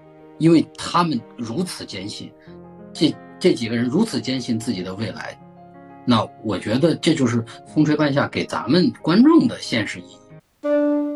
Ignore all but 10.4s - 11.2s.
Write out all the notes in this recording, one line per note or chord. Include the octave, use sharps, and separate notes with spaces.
D4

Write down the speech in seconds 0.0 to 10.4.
因为他们如此坚信，这这几个人如此坚信自己的未来，那我觉得这就是风吹半夏给咱们观众的现实意义。